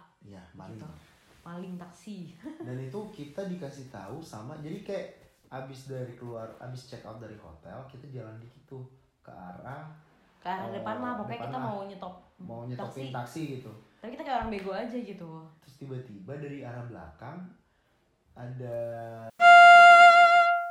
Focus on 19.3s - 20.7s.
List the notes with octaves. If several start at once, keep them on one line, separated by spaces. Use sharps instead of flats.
F5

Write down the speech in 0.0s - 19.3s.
ya maling Gitu. Maling taksi. dan itu kita dikasih tahu sama jadi kayak abis dari keluar abis check out dari hotel kita jalan dikit tuh ke arah Ke arah eh, depan lah, pokoknya depan kita lah. mau nyetop mau nyetopin taksi gitu Tapi kita kayak orang bego aja gitu. terus tiba-tiba dari arah belakang ada